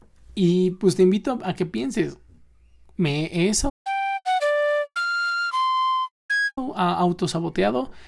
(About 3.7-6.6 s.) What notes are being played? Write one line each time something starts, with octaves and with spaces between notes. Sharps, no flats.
G5
F#5
D5
F6
C6
G#6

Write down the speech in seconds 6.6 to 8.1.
autosaboteado?